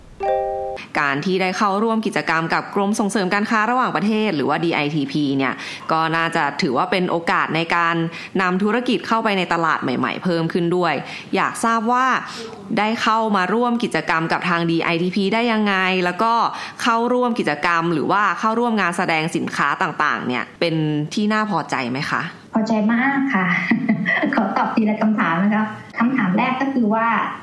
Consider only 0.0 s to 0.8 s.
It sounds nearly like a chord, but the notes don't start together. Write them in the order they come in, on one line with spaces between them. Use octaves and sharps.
G4 G5 D#5 C5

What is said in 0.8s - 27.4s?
การที่ได้เข้าร่วมกิจกรรมกับกรมส่งเสริมการค้าระหว่างประเทศ หรือว่า DITP เนี่ย ก็น่าจะถือว่าเป็นโอกาสในการนำธุรกิจเข้าไปในตลาดใหม่ ๆ เพิ่มขึ้นด้วยอยากทราบว่า ได้เข้ามาร่วมกิจกรรมกับทาง DITP ได้ยังไง แล้วก็เข้าร่วมกิจกรรม หรือว่าเข้าร่วมงานแสดงสินค้าต่างๆ เนี่ยเป็นที่น่าพอใจไหมคะพอใจมากค่ะขอตอบทีละคำถามนะคะคำถามแรกก็คือว่า